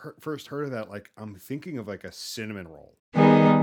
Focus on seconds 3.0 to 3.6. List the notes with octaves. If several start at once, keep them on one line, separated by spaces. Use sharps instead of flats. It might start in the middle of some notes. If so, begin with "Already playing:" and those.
D#3 G3 B3 D#4 G#4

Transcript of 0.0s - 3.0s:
first heard of that, like I'm thinking of like a cinnamon roll.